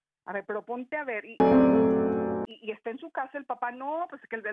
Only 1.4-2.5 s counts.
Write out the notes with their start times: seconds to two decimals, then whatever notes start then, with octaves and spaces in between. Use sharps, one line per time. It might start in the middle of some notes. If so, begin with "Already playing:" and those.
Already playing: F#3 A3 C4 D5 G#5
1.51 C4
1.73 A3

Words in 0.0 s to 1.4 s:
a ver, pero ponte a ver, y,